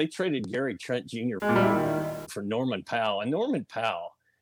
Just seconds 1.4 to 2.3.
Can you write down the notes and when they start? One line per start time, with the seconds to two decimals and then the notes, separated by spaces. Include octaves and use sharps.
1.42 G#3
1.49 A#2
1.56 G3
1.63 E4
1.70 D#3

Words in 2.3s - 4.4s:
for Norman Powell. And Norman Powell